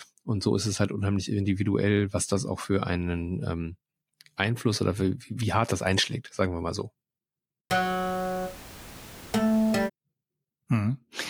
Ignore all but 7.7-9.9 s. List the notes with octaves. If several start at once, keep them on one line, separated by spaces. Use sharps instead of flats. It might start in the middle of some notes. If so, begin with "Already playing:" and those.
F#3
A3
G3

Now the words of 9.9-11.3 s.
Hm.